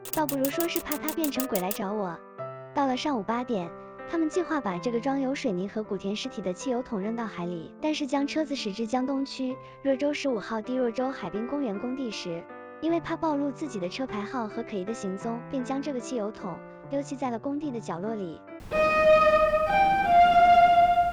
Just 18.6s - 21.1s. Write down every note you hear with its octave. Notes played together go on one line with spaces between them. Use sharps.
D#5
G5
F5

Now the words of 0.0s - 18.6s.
倒不如说是怕他变成鬼来找我。到了上午八点。他们计划把这个装有水泥和古田尸体的汽油桶扔到海里，但是将车子驶至江东区若州十五号地若州海滨公园工地时，因为怕暴露自己的车牌号和可疑的行踪，便将这个汽油桶丢弃在了工地的角落里，